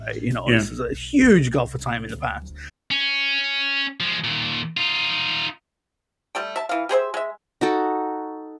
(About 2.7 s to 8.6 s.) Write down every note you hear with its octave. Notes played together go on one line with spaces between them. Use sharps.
C#4
F3 G#3
D#2 A#2
D#4 F4
G3 A3 G5
E5 A5
E3 F5
G4 G#4 C5 E5
G#3 E5
D#4 F#4 A4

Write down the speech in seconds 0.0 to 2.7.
You know, Yeah. this is a huge gulf of time in the past.